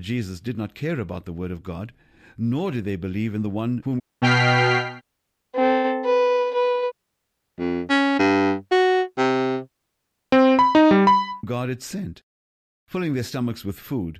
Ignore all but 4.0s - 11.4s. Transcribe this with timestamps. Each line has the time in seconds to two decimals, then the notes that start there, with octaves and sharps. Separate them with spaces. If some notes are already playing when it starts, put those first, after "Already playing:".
4.22 B2 G5 F6 B6 C7
5.55 C4 A4
6.05 B4
6.54 B4
7.59 F2
7.90 C#4
8.19 G2
8.71 F#4
9.18 C3
10.32 C4
10.59 B5
10.75 D#4
10.91 G3
11.07 B5